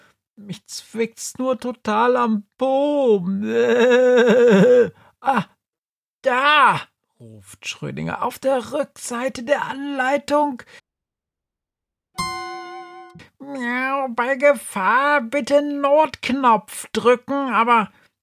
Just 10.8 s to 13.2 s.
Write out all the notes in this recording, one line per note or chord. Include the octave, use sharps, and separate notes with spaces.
F4 F#5 C6